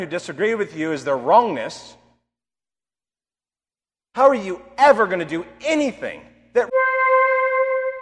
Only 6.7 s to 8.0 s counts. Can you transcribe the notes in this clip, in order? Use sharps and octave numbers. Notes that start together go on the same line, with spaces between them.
C5